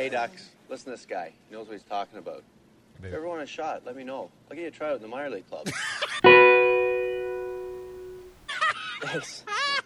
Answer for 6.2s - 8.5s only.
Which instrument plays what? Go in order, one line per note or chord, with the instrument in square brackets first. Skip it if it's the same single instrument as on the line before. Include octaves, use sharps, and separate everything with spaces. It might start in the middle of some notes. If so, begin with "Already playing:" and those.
[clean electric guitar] F#4 B4